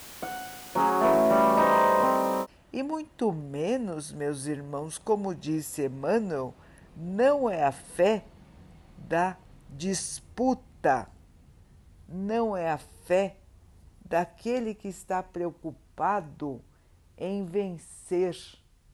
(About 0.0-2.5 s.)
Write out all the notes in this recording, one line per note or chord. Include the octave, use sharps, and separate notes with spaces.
F#5
F#3 C#4 G#4
E3 A3
G3
D#4 C5
C4 B5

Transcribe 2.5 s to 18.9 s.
E muito menos, meus irmãos, como disse Emmanuel, não é a fé da disputa, não é a fé daquele que está preocupado em vencer,